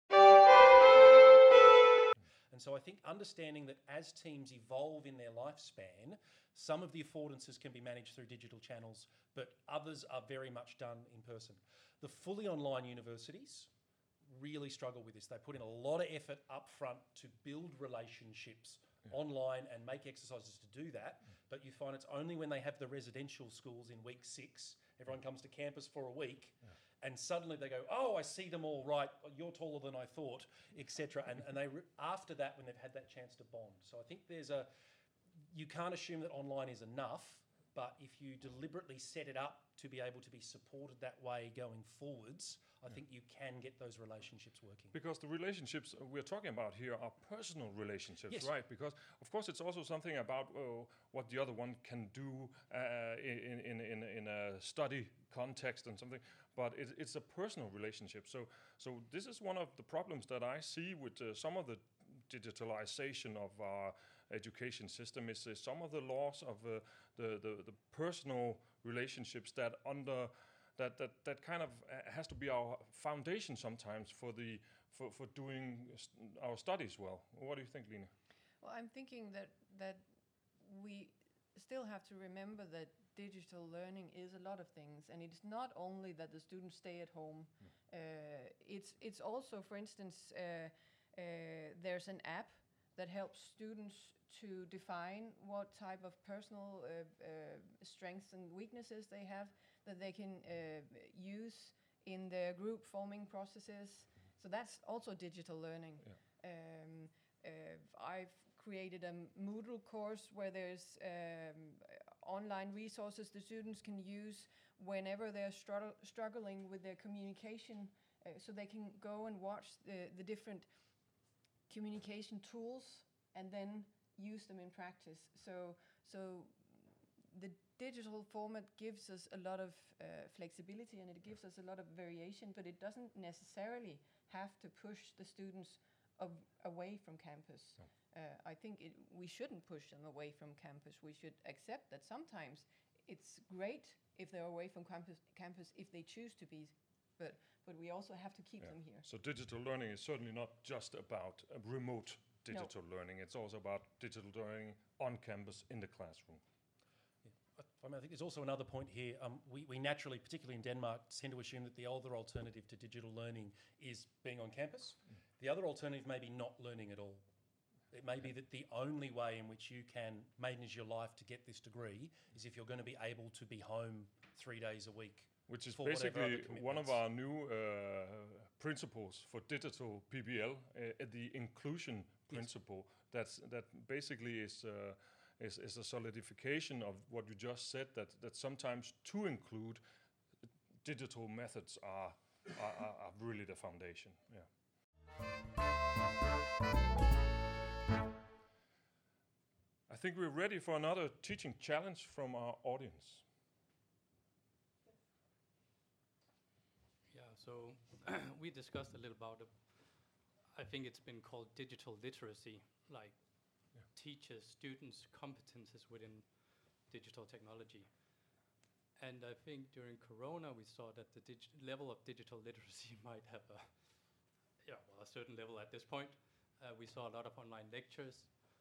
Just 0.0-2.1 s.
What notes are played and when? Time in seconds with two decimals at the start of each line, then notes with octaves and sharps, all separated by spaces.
0.11 G4 D5
0.46 B4 C5
0.81 A4 C5
1.51 A4 B4